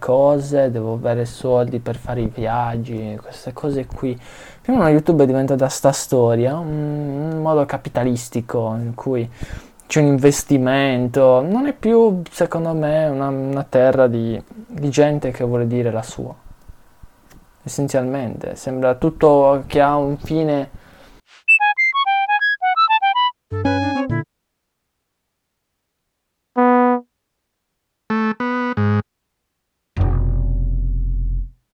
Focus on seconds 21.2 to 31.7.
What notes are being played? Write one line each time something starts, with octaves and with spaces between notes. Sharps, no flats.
E7
G#5
C7
C#6
G5
G#5
G#6
F#5
E6
A5
G5
B5
G2 A4
C#4 B4 G#5
D4
C4 C#5
A#2 D3 E4
B3
A3
B3
G#2
F1 B2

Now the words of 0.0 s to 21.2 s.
cose, devo avere soldi per fare i viaggi, queste cose qui. Prima YouTube diventa da sta storia, un, un modo capitalistico in cui c'è un investimento, non è più secondo me una, una terra di, di gente che vuole dire la sua. Essenzialmente, sembra tutto che ha un fine